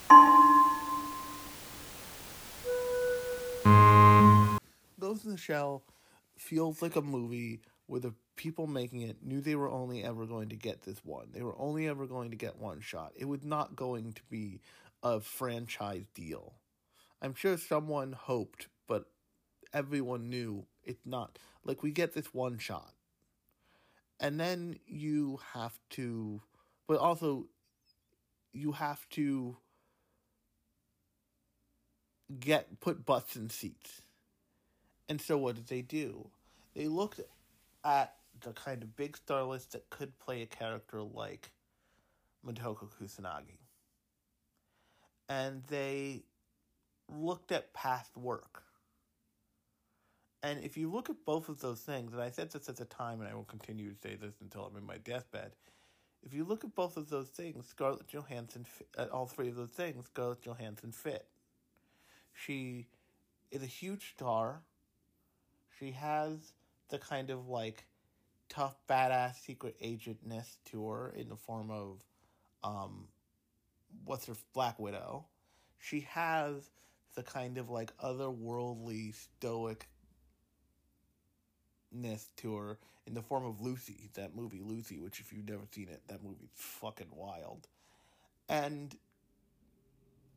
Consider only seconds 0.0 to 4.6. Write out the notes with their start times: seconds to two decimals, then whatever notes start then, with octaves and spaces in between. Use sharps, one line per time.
0.10 D4 D#4 C6
2.65 B4
3.65 G#2 C6